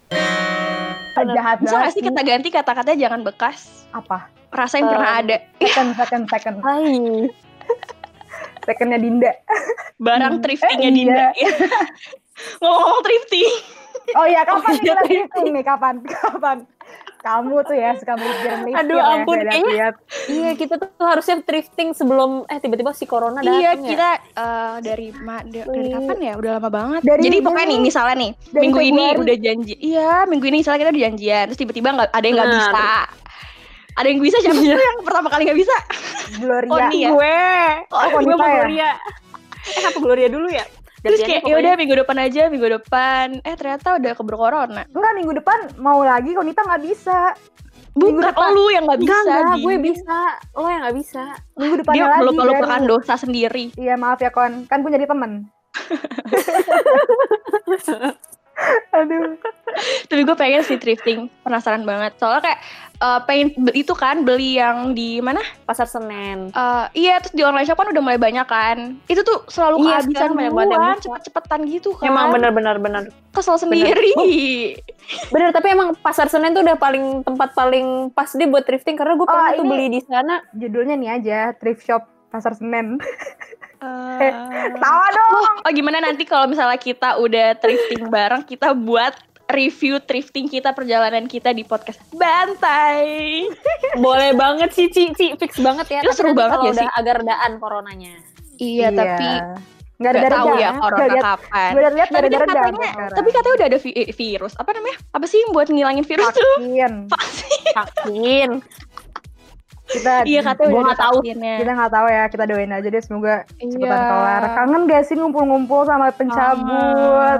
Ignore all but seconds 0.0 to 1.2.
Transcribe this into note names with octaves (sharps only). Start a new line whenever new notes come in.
F3 F#3 D#4 D#5 A#6 G7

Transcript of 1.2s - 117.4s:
Jahat Bisa banget gak sih kita ganti kata-katanya jangan bekas? apa? Rasa yang pernah Um, ada. Second, second, second. Hai. Secondnya Dinda. Barang Hmm. thriftingnya Eh, Dinda. Ngomong-ngomong thrifting. Oh iya, kapan Oh, iya, kita drifting nih? Kapan? Kapan? Kamu tuh ya suka mikir-mikir Aduh, ya, ampun, kayaknya- lihat-lihat. Iya, kita tuh harusnya thrifting sebelum eh tiba-tiba si corona datang Iya, ya. kita eh, dari ma da- dari Wih. kapan ya? Udah lama banget. Dari- Jadi pokoknya nih, misalnya nih, dari minggu ini Februari. udah janji. Iya, minggu ini misalnya kita udah janjian, terus tiba-tiba nggak ada yang nggak Benar. bisa. Ada yang bisa siapa Iya. tuh yang pertama kali nggak bisa? Gloria. Oh, nih ya. Gue. Oh, gue wanita mau ya? Gloria. Eh, apa Gloria dulu ya? Terus kayak ya udah minggu depan aja, minggu depan. Eh ternyata udah keburu corona. Enggak, minggu depan mau lagi Konita nggak bisa. Minggu Bukan depan. lu yang nggak bisa. Enggak, enggak, gue bisa. Lo yang gak bisa. Minggu Dia lagi. melupa-lupakan baru. dosa sendiri. Iya, maaf ya Kon. Kan gue jadi temen. Aduh. Tapi gue pengen sih thrifting, penasaran banget. Soalnya kayak eh, pengen itu kan beli yang di mana? Pasar Senen. Eh, iya, terus di online shop kan udah mulai banyak kan. Itu tuh selalu Iya, kehabisan sekarang banyak banget yang duluan, cepet-cepetan gitu kan. Emang bener-bener bener. Kesel sendiri. Bener, tapi emang Pasar Senen tuh udah paling tempat paling pas deh buat thrifting karena gue Oh, pernah tuh ini- beli di sana. Judulnya nih aja, thrift shop Pasar Senen. Eh, Tawa dong. oh gimana nanti kalau misalnya kita udah thrifting bareng, kita buat review thrifting kita perjalanan kita di podcast Bantai. Boleh banget sih, Ci, Ci, fix banget ya. Itu Tapi seru banget ya udah sih. agak redaan coronanya. Iya, tapi nggak ada tahu ya Gue corona lihat, kapan. gue lihat Tapi ada reda katanya, tapi katanya udah ada vi- virus. Apa namanya? Apa sih yang buat ngilangin virus tuh? vaksin. Vaksin. Kita Iya katanya Gua nggak tahu. kita nggak tahu ya, kita doain aja deh semoga cepetan Iya. kelar. Kangen gak sih ngumpul-ngumpul sama pencabut?